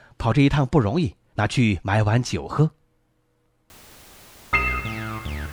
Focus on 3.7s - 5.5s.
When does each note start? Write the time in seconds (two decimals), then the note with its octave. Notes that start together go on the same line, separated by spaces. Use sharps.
4.53 B1 D#6 C7 E7
4.85 A2
5.25 D2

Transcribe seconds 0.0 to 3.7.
跑这一趟不容易，拿去买碗酒喝。”